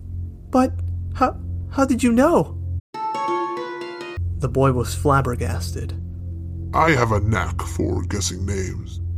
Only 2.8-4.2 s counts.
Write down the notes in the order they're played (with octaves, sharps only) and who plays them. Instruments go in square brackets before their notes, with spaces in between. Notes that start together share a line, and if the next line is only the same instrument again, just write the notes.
[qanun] A4
C#5
F4
B4
F5
D#5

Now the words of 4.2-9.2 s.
The boy was flabbergasted. I have a knack for guessing names,